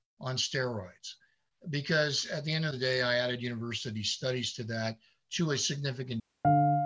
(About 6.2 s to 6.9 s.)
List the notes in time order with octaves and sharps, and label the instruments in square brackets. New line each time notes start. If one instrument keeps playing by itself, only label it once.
[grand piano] D3 F5